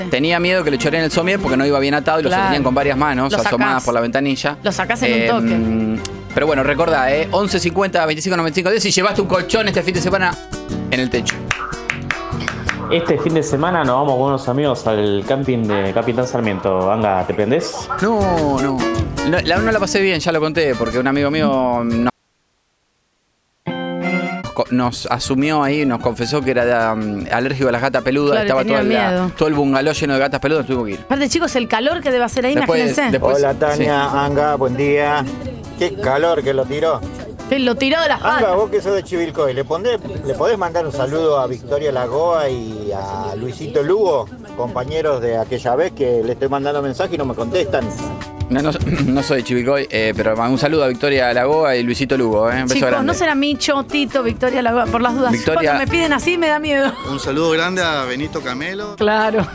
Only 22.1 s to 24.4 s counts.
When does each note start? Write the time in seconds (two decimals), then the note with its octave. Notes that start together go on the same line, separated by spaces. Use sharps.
23.67 F3 C4 G5
24.02 F#3 F5